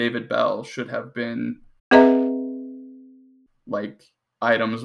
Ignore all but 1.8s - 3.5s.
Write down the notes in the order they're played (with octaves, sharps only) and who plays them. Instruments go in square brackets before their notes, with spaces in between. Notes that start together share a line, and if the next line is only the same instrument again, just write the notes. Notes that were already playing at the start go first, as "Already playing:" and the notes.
[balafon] C4 G#4 B4 D#5 E5 A#5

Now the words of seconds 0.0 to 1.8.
David Bell should have been